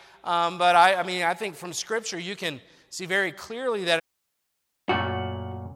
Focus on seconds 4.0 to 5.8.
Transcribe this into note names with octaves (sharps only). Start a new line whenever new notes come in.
F#2 A#2 A3 F#4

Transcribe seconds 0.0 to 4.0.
um, but I, I mean, I think from Scripture you can see very clearly that